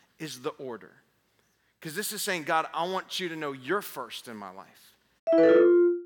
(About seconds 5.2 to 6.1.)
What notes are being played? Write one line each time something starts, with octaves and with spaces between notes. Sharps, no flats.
E5
E4
B4
A4
F4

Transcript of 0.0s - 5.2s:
is the order. Because this is saying, God, I want you to know you're first in my life.